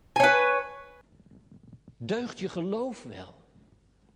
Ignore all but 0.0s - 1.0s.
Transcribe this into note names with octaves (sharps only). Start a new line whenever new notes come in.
B4 C#5 G#5